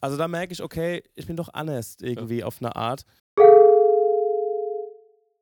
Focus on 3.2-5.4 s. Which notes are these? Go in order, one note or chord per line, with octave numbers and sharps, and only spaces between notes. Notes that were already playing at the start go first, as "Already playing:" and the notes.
G#4 A4 F5 F#5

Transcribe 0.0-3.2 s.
Also da merke ich, okay, ich bin doch honest irgendwie auf eine Art.